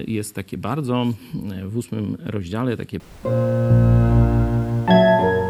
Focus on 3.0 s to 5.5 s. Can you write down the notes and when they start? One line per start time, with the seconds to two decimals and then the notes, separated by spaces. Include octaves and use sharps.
3.25 A#2 C5
3.70 A#1
4.09 D4
4.88 F#3 E5 A5 G#6
5.19 F#2 A#4